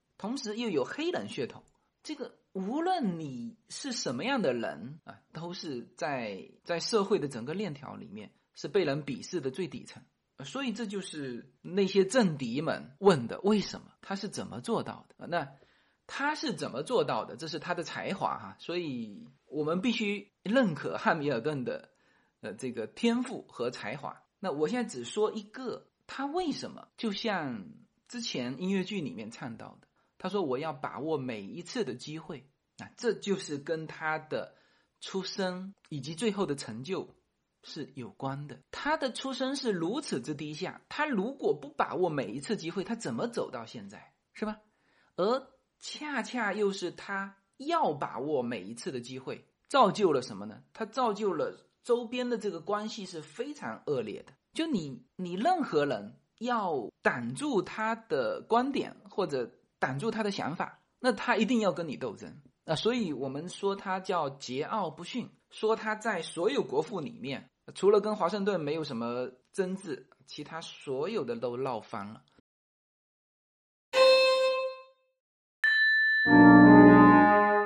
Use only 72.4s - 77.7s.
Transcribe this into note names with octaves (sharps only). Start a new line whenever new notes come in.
C5
A6
B1 A#3 D4
G#3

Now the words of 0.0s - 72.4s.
同时又有黑人血统，这个。无论你是什么样的人啊，都是在在社会的整个链条里面是被人鄙视的最底层。所以这就是那些政敌们问的：为什么他是怎么做到的？那他是怎么做到的？这是他的才华哈。所以我们必须认可汉密尔顿的呃这个天赋和才华。那我现在只说一个，他为什么就像之前音乐剧里面唱到的。他说：“我要把握每一次的机会，啊，这就是跟他的出生以及最后的成就是有关的。他的出生是如此之低下，他如果不把握每一次机会，他怎么走到现在？是吧？而恰恰又是他要把握每一次的机会，造就了什么呢？他造就了周边的这个关系是非常恶劣的。就你，你任何人要挡住他的观点或者。”挡住他的想法，那他一定要跟你斗争啊！所以我们说他叫桀骜不驯，说他在所有国父里面，除了跟华盛顿没有什么争执，其他所有的都闹翻了，